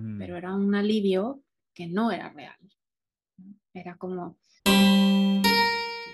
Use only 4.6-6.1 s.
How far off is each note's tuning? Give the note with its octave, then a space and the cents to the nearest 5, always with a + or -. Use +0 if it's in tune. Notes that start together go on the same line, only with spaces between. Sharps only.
G3 +0 C5 +25 B5 +0
A#4 +0 A#5 +0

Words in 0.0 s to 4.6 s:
pero era un alivio que no era real. Era como,